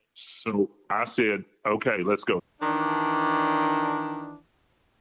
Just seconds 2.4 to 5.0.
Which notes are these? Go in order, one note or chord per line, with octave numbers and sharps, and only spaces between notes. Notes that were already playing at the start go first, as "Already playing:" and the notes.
D#3 E3 D4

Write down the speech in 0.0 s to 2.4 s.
So I said, okay, let's go.